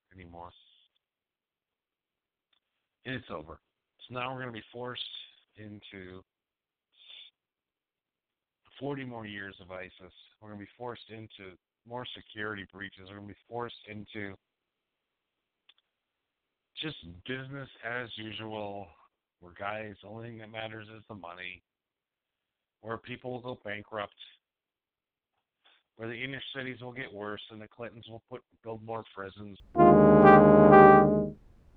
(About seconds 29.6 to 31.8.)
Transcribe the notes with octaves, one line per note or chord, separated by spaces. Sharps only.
D#2 D3 G#3 F4
G4
G4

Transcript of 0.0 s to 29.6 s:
anymore. And it's over. So now we're going to be forced into 40 more years of ISIS. We're going to be forced into more security breaches. We're going to be forced into just business as usual, where guys, the only thing that matters is the money, where people will go bankrupt, where the inner cities will get worse, and the Clintons will put build more prisons